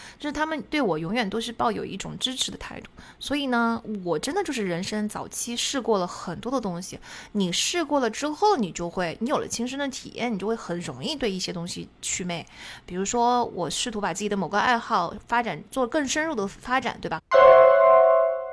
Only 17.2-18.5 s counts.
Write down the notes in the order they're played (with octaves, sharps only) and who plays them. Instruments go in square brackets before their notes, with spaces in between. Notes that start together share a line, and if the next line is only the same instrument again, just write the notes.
[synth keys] C5 C#5 E5 F#5 C6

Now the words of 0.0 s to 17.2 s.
就是他们对我永远都是抱有一种支持的态度。所以呢，我真的就是人生早期试过了很多的东西。你试过了之后，你就会你有了亲身的体验，你就会很容易对一些东西祛魅。比如说，我试图把自己的某个爱好发展做更深入的发展，对吧？